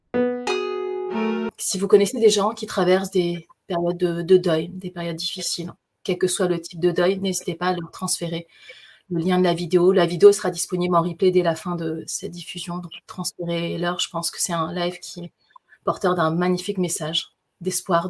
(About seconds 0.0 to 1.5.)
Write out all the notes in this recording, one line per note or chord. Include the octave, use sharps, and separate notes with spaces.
B3
F#4 G#4 D#6
F#3 A3 A#4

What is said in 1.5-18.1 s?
si vous connaissez des gens qui traversent des périodes de deuil, des périodes difficiles, quel que soit le type de deuil, n'hésitez pas à leur transférer le lien de la vidéo. La vidéo sera disponible en replay dès la fin de cette diffusion. Donc, transférez-leur. Je pense que c'est un live qui est porteur d'un magnifique message d'espoir,